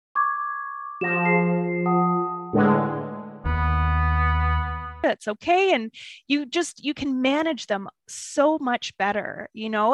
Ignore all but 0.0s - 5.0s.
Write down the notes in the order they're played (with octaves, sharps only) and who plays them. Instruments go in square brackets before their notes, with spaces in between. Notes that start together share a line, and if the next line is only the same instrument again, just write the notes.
[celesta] C#6 D6 G#6
[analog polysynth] F3 [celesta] A#6 E7
[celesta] G#4 C7
F#5 A5 D#6
[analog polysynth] A2 D3 G#3 [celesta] G#4 B4
[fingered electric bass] D#2 [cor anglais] B3